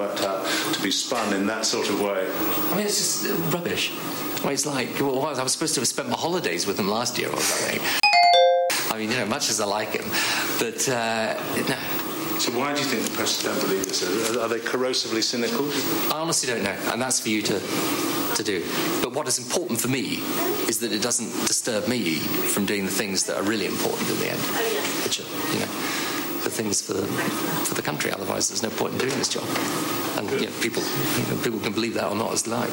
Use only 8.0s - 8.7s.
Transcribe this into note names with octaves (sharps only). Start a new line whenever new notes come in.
G#5
F5
F5
C5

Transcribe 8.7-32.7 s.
I mean, you know, much as I like him. But, uh, no. So why do you think the press don't believe this? Are they corrosively cynical? I honestly don't know, and that's for you to to do. But what is important for me is that it doesn't disturb me from doing the things that are really important in the end, oh, which are, you know, the things for the, for the country. Otherwise, there's no point in doing this job. And you know, people, you know, people can believe that or not as they like,